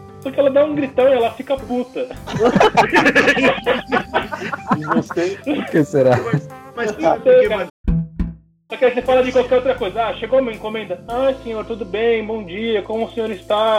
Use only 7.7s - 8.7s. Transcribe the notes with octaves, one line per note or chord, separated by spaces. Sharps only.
E3
E3